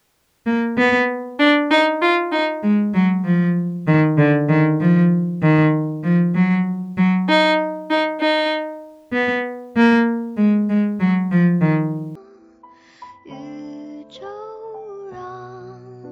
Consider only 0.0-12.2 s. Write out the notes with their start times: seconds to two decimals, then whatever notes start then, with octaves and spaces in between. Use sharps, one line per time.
0.46 A#3
0.77 B3
1.38 D4
1.70 D#4
2.01 F4
2.31 D#4
2.62 G#3
2.94 F#3
3.24 F3
3.87 D#3
4.18 D3
4.48 D#3
4.80 F3
5.42 D#3
6.03 F3
6.34 F#3
6.97 F#3
7.28 D#4
7.89 D#4
8.20 D#4
9.13 B3
9.76 A#3
10.37 G#3
10.68 G#3
10.99 F#3
11.30 F3
11.61 D#3